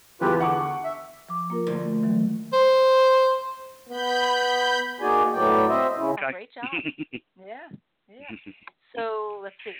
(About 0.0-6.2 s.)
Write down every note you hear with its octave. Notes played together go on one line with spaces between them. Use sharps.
E2 E3 F4 G4 B4
D3 F#5 C#6 D6
E5
F3 D6
A#3 F4 A#4
D2
D#3 E3 F#3
C5
B3 B5 G6
A#3 D#4 F#4 G#4 D5 G#5
A2 F#3 B3 D5 G5
C4 C5 D#5 E5
C#3 C#4 E4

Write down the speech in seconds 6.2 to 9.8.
okay. Great job. Yeah. Yeah. So let's see.